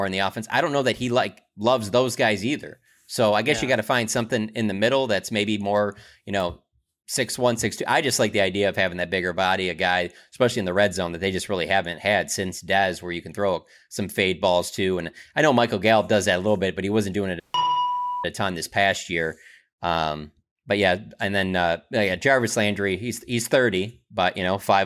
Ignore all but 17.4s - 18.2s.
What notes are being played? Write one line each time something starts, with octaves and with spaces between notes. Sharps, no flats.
B5